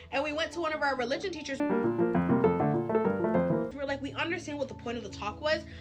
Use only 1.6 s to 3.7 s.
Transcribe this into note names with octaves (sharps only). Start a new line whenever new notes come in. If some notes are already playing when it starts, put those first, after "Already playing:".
Already playing: D4
G3 A#3
A#2
F3 A#3
F2
C3 G3 A#3
F2 A4
D3 A3
A#2
A3
A4
G2 A#4
F3 A3
F2 C5
E3 A#3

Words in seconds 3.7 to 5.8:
We were like, we understand what the point of the talk was,